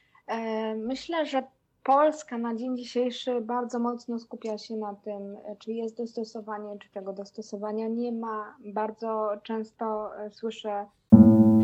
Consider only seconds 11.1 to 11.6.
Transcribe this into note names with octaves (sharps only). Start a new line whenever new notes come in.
A2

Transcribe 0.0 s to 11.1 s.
E, myślę, że Polska na dzień dzisiejszy bardzo mocno skupia się na tym, czy jest dostosowanie, czy tego dostosowania nie ma. Bardzo często e, słyszę,